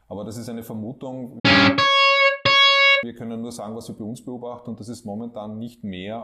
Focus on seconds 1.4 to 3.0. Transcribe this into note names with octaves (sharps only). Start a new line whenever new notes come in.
G2 C#4
C#5
C#5